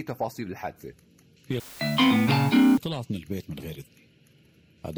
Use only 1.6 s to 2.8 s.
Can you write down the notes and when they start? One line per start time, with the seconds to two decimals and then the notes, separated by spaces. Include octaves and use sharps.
1.81 D2 E5
1.98 E2 B3 C4 F5 B5 C6
2.10 A2 B3
2.27 A#2 C#3 F#4 A#4 F5 A5
2.52 G3 A#3 C4 D4